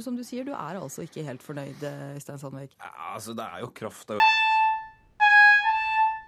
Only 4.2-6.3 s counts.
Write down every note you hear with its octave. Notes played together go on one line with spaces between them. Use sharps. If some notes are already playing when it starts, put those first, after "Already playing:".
Already playing: A5
G#5
A5